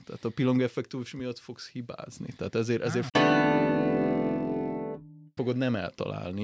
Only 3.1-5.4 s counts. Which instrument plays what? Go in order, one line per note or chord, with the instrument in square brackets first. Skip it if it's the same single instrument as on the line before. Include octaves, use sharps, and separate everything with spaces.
[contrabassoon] F1 [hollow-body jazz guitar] D#3 D4 [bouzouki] G3 A3 B3